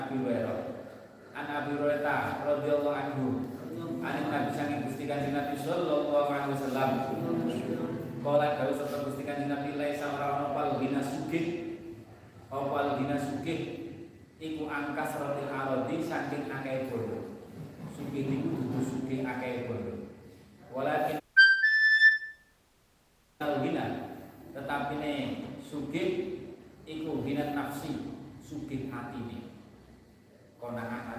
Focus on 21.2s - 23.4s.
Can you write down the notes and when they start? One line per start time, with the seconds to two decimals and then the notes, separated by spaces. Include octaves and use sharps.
21.37 G6
21.63 A6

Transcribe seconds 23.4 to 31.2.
al gina tetapi ne sugih iku gina nafsi sugih atine. Konangan